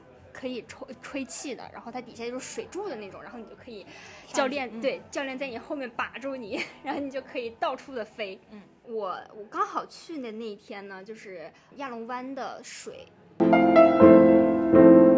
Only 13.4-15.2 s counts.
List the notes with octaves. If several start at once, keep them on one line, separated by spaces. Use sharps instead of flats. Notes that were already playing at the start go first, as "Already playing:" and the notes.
Already playing: A2 F3 A3 C4 E4 G5
F5
E5
A2 F3 A3 C4 E4 C5
A2 F3 A3 C4 E4